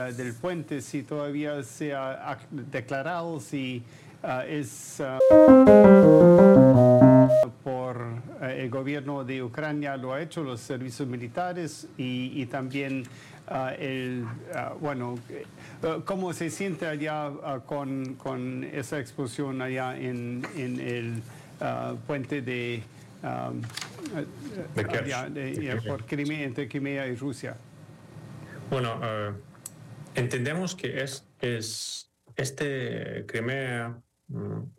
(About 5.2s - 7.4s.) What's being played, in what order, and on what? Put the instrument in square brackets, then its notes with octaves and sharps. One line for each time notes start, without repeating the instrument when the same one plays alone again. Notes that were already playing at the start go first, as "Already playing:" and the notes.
Already playing: [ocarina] C5
[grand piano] D#4
C4
[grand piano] G#3 [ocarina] C5
[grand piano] G3
D#3
F3
G3
C3
[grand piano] B2 [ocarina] D#5
[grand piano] C3
[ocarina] D#5